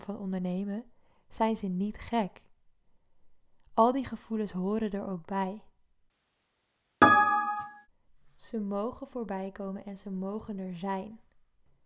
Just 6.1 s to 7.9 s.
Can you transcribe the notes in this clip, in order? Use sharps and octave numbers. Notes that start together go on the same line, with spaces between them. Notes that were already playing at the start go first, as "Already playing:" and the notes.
G#5 D6 D#6 G#6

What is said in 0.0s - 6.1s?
van ondernemen, zijn ze niet gek. Al die gevoelens horen er ook bij.